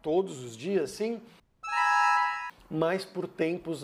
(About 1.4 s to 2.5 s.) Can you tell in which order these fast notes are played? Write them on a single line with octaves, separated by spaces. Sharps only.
E6 G#5 A#5 B5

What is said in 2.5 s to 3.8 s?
mas por tempos